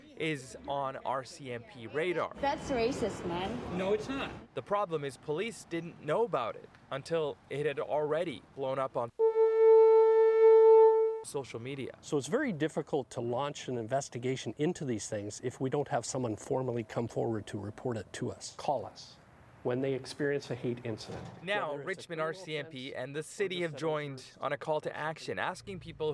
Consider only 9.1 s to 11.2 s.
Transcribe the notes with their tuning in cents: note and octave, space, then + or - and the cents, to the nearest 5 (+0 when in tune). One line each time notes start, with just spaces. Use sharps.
A4 +20